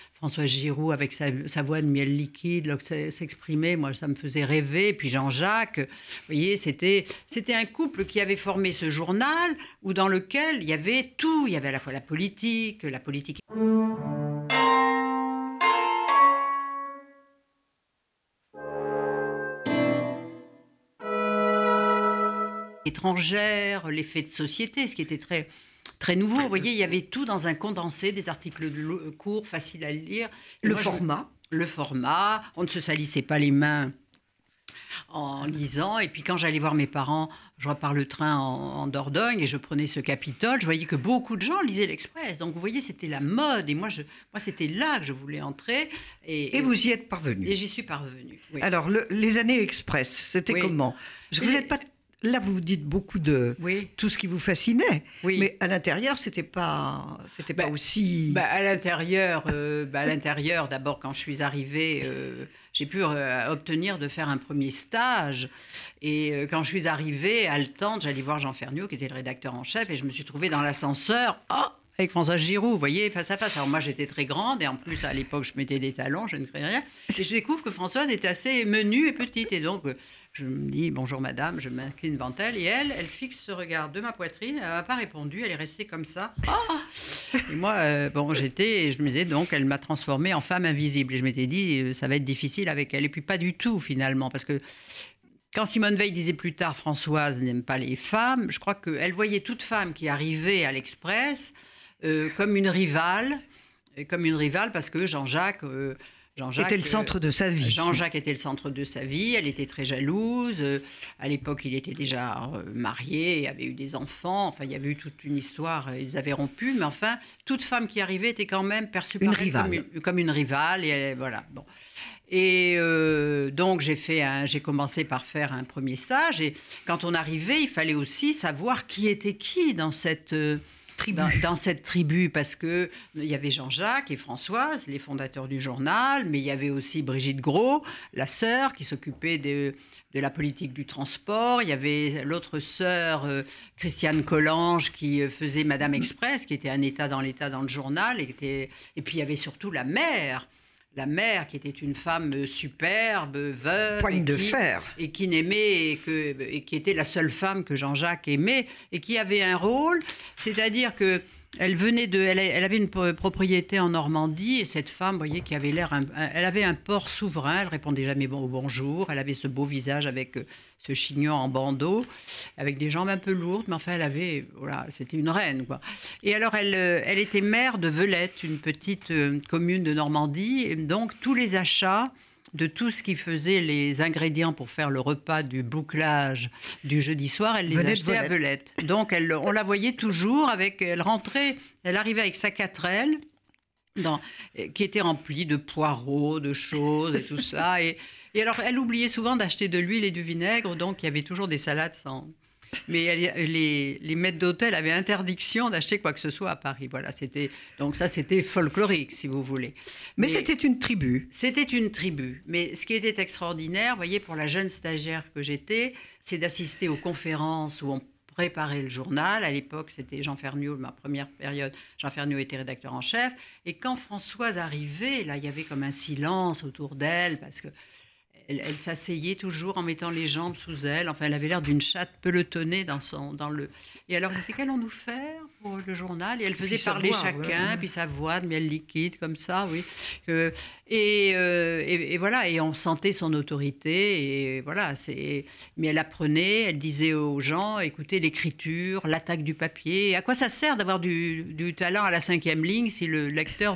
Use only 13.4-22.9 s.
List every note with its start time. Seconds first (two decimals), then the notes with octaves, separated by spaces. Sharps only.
13.52 A3
13.96 D3
14.50 C4 A#4 A#5
15.61 F4 A4 A#4
16.08 C#4
18.55 D2 G#4 C5
19.66 E2 B2 C4 D4 E4
21.03 G#3 B4 E5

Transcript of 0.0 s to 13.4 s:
François Giroud avec sa, sa voix de miel liquide, s'exprimait, moi ça me faisait rêver. Puis Jean-Jacques, vous voyez, c'était c'était un couple qui avait formé ce journal où dans lequel il y avait tout, il y avait à la fois la politique, la politique